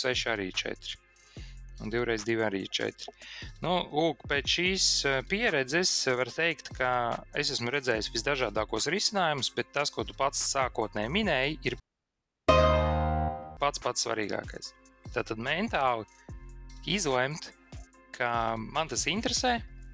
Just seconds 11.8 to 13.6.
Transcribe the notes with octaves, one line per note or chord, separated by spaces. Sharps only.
D#2 C5 D#5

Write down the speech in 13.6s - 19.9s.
pats pats svarīgākais. Tātad mentāli izlemt, ka man tas interesē,